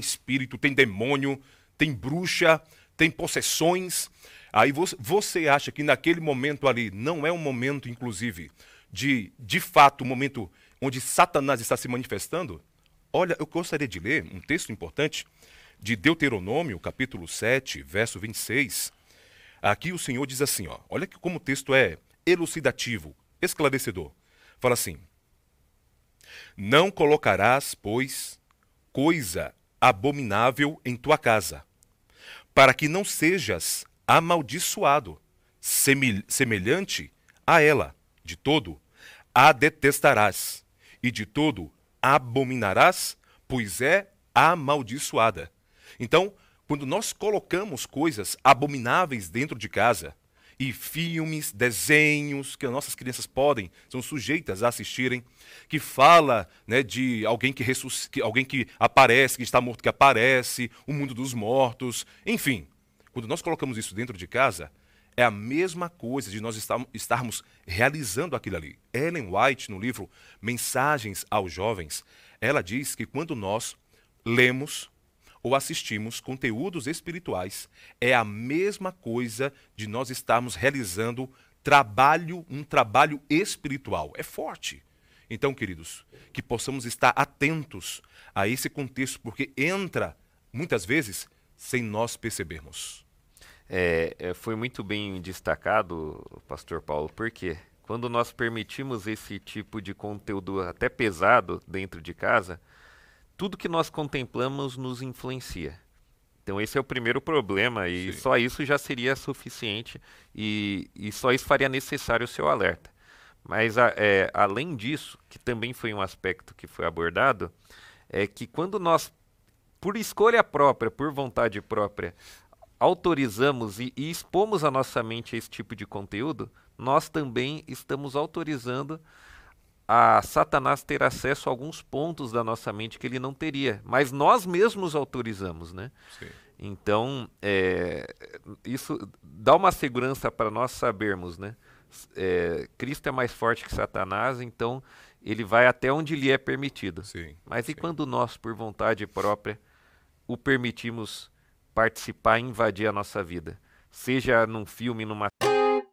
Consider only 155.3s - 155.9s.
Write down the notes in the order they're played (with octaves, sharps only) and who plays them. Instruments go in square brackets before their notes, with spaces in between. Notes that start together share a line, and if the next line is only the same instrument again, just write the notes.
[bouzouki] C4 F4 G#4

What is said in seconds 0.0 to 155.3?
espírito, tem demônio, tem bruxa, tem possessões. Aí você acha que naquele momento ali não é um momento, inclusive, de de fato um momento onde Satanás está se manifestando? Olha, eu gostaria de ler um texto importante de Deuteronômio, capítulo 7, verso 26. Aqui o Senhor diz assim, ó, olha como o texto é elucidativo, esclarecedor. Fala assim: Não colocarás, pois, coisa abominável em tua casa, para que não sejas amaldiçoado, semelhante a ela, de todo a detestarás, e de todo abominarás, pois é amaldiçoada. Então, quando nós colocamos coisas abomináveis dentro de casa, e filmes, desenhos que as nossas crianças podem, são sujeitas a assistirem, que fala né, de alguém que, ressusc... alguém que aparece, que está morto, que aparece, o mundo dos mortos, enfim. Quando nós colocamos isso dentro de casa, é a mesma coisa de nós estarmos realizando aquilo ali. Ellen White, no livro Mensagens aos Jovens, ela diz que quando nós lemos ou assistimos conteúdos espirituais, é a mesma coisa de nós estarmos realizando trabalho, um trabalho espiritual. É forte. Então, queridos, que possamos estar atentos a esse contexto, porque entra, muitas vezes, sem nós percebermos. É, é, foi muito bem destacado, Pastor Paulo, porque quando nós permitimos esse tipo de conteúdo até pesado dentro de casa, tudo que nós contemplamos nos influencia. Então esse é o primeiro problema e Sim. só isso já seria suficiente e, e só isso faria necessário o seu alerta. Mas a, é, além disso, que também foi um aspecto que foi abordado, é que quando nós, por escolha própria, por vontade própria, autorizamos e, e expomos a nossa mente a esse tipo de conteúdo, nós também estamos autorizando a Satanás ter acesso a alguns pontos da nossa mente que ele não teria, mas nós mesmos autorizamos, né? Sim. Então, é, isso dá uma segurança para nós sabermos, né? É, Cristo é mais forte que Satanás, então ele vai até onde lhe é permitido. Sim, mas sim. e quando nós, por vontade própria, o permitimos participar e invadir a nossa vida? Seja num filme, numa